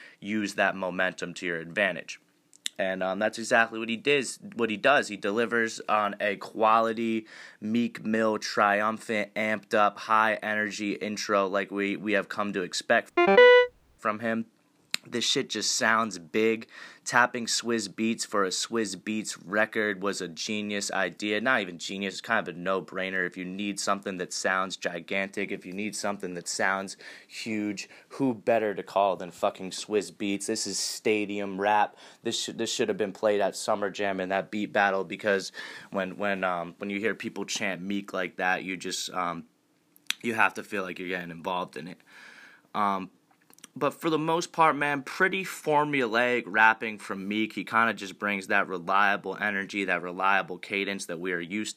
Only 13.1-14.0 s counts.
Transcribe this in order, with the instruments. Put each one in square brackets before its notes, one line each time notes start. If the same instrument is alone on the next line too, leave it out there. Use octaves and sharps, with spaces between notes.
[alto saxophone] F4
G3
B4